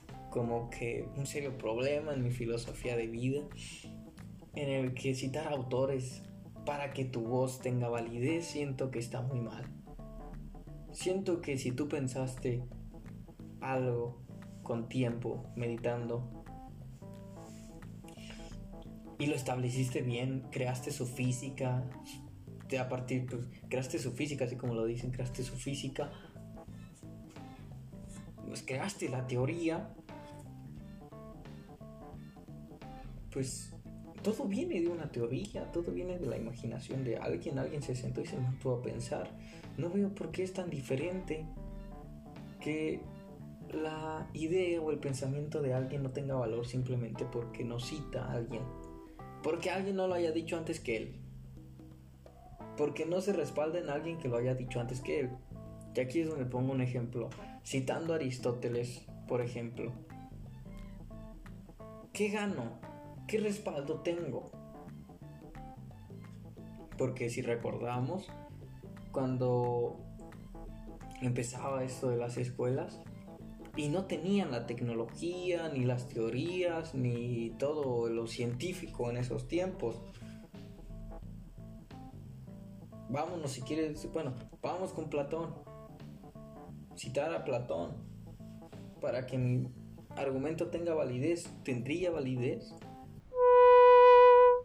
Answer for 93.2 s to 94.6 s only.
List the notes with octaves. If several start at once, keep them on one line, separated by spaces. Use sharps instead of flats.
B4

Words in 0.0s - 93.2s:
como que un serio problema en mi filosofía de vida en el que citar autores para que tu voz tenga validez siento que está muy mal. Siento que si tú pensaste algo con tiempo, meditando, y lo estableciste bien, creaste su física, a partir, pues, creaste su física, así como lo dicen, creaste su física, pues creaste la teoría, pues todo viene de una teoría, todo viene de la imaginación de alguien, alguien se sentó y se mantuvo a pensar. No veo por qué es tan diferente que la idea o el pensamiento de alguien no tenga valor simplemente porque no cita a alguien porque alguien no lo haya dicho antes que él. Porque no se respalda en alguien que lo haya dicho antes que él. Y aquí es donde pongo un ejemplo. Citando a Aristóteles, por ejemplo. ¿Qué gano ¿qué respaldo tengo? Porque si recordamos, cuando empezaba esto de las escuelas, y no tenían la tecnología, ni las teorías, ni todo lo científico en esos tiempos. Vámonos si quieres, bueno, vamos con Platón. Citar a Platón para que mi argumento tenga validez, ¿tendría validez?